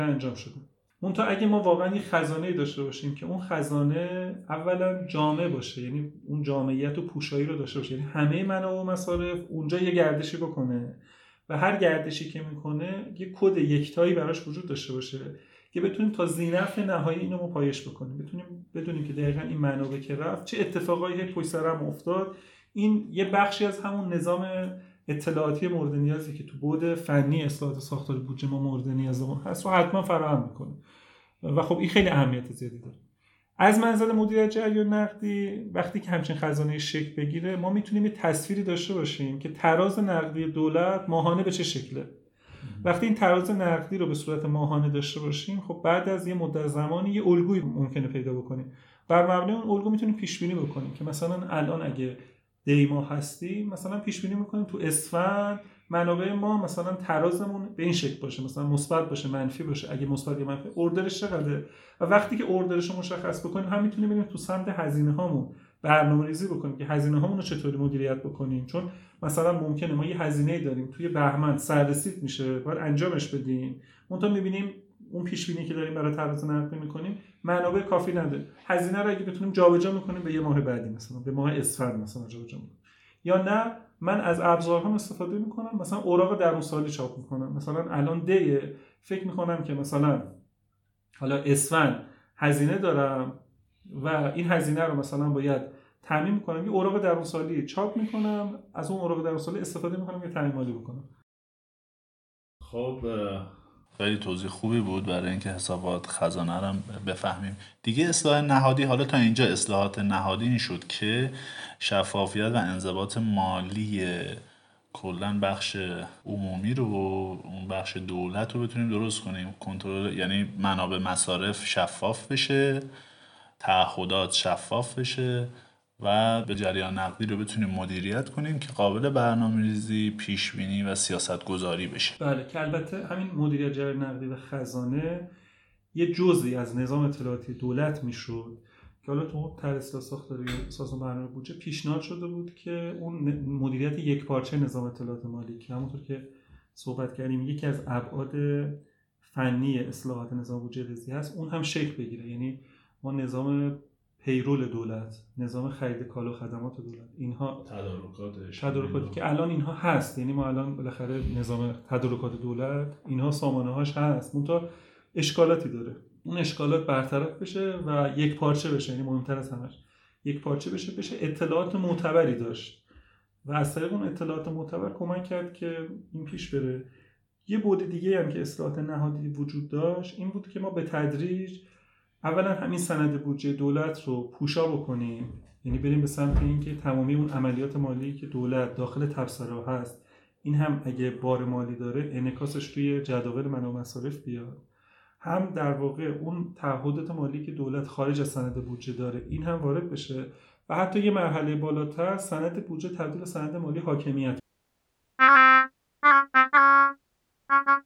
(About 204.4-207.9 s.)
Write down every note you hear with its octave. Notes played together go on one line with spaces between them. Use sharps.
C4
C#4
C4
D4
C#4
C4
D4
C#4
C#4
C#4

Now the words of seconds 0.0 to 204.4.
انجام شده. تا اگه ما واقعا یه خزانه داشته باشیم که اون خزانه اولا جامع باشه یعنی اون جامعیت و پوشایی رو داشته باشه. یعنی همه منابع و مصارف اونجا یه گردشی بکنه و هر گردشی که می‌کنه یه کد یکتایی براش وجود داشته باشه که بتونیم تا زینف نهایی اینو ما پایش بکنیم. بتونیم بدونیم که دقیقا این منابع که رفت چه اتفاقایی پشت سرم افتاد. این یه بخشی از همون نظام اطلاعاتی مورد نیازی که تو بود فنی اصلاحات ساختار بودجه ما مورد نیازمون هست و حتما فراهم می‌کنه. و خب این خیلی اهمیت زیادی داره. از منزل مدیریت جریان نقدی وقتی که همچین خزانه شکل بگیره ما می‌تونیم یه تصویری داشته باشیم که تراز نقدی دولت ماهانه به چه شکله. وقتی این تراز نقدی رو به صورت ماهانه داشته باشیم خب بعد از یه مدت زمانی یه الگویی ممکنه پیدا بکنیم. بر مبنای اون الگو می‌تونیم پیش بینی بکنیم که مثلا الان اگه دیما هستیم مثلا پیش بینی می‌کنیم تو اسفند منابع ما مثلا ترازمون به این شکل باشه مثلا مثبت باشه منفی باشه. اگه مثبت یا منفی اوردرش چقدره؟ و وقتی که اوردرش رو مشخص بکنیم هم می‌تونیم ببینیم تو سمت هزینه هامون برنامه ریزی بکنیم که هزینه هامون رو چطوری مدیریت بکنیم. چون مثلا ممکنه ما یه هزینه داریم توی بهمن سررسید میشه باید انجامش بدیم. اون می‌بینیم اون پیش بینی که داریم برای تراز نقدی می‌کنیم منابع کافی نداره هزینه رو اگه بتونیم جابجا می‌کنیم به یه ماه بعدی مثلا به ماه اسفند مثلا جابجا می‌کنیم. یا نه من از ابزارها استفاده می‌کنم مثلا اوراق درون سالی چاپ می‌کنم. مثلا الان دی فکر می‌کنم که مثلا حالا اسفند هزینه دارم و این هزینه رو مثلا باید تعمین می‌کنم یه اوراق درون سالی چاپ می‌کنم از اون اوراق درون سالی استفاده می‌کنم یه تعمین مالی بکنم. خب خیلی توضیح خوبی بود برای اینکه حسابات خزانه رو بفهمیم. دیگه اصلاح نهادی حالا تا اینجا اصلاحات نهادی این شد که شفافیت و انضباط مالی کلا بخش عمومی رو اون بخش دولت رو بتونیم درست کنیم. کنترل یعنی منابع مصارف شفاف بشه تعهدات شفاف بشه. و به جریان نقدی رو بتونیم مدیریت کنیم که قابل برنامه ریزی، پیش بینی و سیاست گذاری بشه. بله که البته همین مدیریت جریان نقدی و خزانه یه جزئی از نظام اطلاعاتی دولت می‌شد که حالا تو طرح اصلاح ساختاری اساس برنامه بودجه پیشنهاد شده بود که اون مدیریت یک پارچه نظام اطلاعات مالی که همونطور که صحبت کردیم یکی از ابعاد فنی اصلاحات نظام بودجه ریزی هست اون هم شکل بگیره. یعنی ما نظام پیرول دولت نظام خرید کالا و خدمات دولت. اینها تدارکاتش تدارکاتی که الان اینها هست. یعنی ما الان بالاخره نظام تدارکات دولت اینها سامانه هاش هست منتها اشکالاتی داره. اون اشکالات برطرف بشه و یک پارچه بشه. یعنی مهمتر از همش. یک پارچه بشه بشه اطلاعات معتبری داشت. و از طریق اون اطلاعات معتبر کمک کرد که این پیش بره. یه بود دیگه هم که اصلاحات نهادی وجود داشت این بود که ما به تدریج اولا همین سند بودجه دولت رو پوشا بکنیم. یعنی بریم به سمت اینکه تمامی اون عملیات مالی که دولت داخل تبصره هست این هم اگه بار مالی داره انکاسش توی جداول منابع مصارف بیاد. هم در واقع اون تعهدات مالی که دولت خارج از سند بودجه داره این هم وارد بشه و حتی یه مرحله بالاتر سند بودجه تبدیل سند مالی حاکمیت